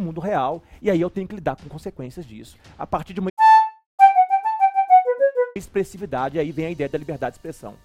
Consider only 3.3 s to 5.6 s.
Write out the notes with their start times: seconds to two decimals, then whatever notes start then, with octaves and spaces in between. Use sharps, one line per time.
3.39 A5
3.99 G5
4.15 F#5
4.29 G5
4.44 A5
4.60 G5
4.75 G5
4.89 F#5
5.05 B4
5.19 C#5
5.35 B4